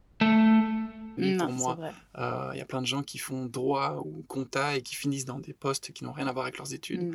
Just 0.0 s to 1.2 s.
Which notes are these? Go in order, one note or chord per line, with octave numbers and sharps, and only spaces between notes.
A3